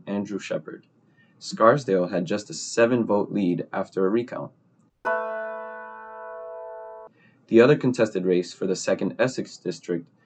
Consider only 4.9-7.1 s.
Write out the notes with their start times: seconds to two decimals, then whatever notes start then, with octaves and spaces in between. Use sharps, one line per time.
5.05 A3 B4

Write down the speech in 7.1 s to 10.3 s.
The other contested race for the second Essex district